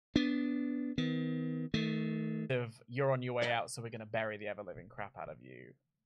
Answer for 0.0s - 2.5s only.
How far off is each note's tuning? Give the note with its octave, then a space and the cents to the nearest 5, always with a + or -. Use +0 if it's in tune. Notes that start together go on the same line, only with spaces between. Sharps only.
B3 +0 D4 -15
D#3 +35 B3 +35
D#3 +30 A3 +0